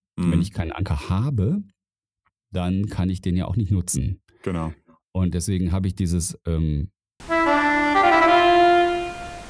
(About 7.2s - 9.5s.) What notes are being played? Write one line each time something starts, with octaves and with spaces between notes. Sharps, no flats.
E4
D4
G4
F4
E4
E4
F4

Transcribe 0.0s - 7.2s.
hm. wenn ich keinen Anker habe, dann kann ich den ja auch nicht nutzen. Genau. Und deswegen habe ich dieses ähm,